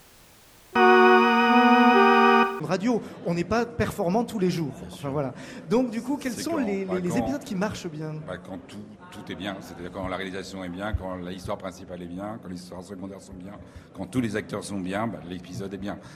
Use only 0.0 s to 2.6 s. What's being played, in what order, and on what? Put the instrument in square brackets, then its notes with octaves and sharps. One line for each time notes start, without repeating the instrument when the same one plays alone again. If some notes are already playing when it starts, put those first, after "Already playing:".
[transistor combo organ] A#3 F#5 D#6 [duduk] F#4
[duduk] B3
G4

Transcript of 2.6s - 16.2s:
de radio. On n'est pas performant tous les jours. Enfin voilà. Donc du coup, quels sont quand- les, bah, les- les quand- épisodes qui marchent bien? Bah, quand tout, tout est bien, c'est-à-dire quand la réalisation est bien, quand l'histoire principale est bien, quand les histoires secondaires sont bien, quand tous les acteurs sont bien, bah, l'épisode est bien.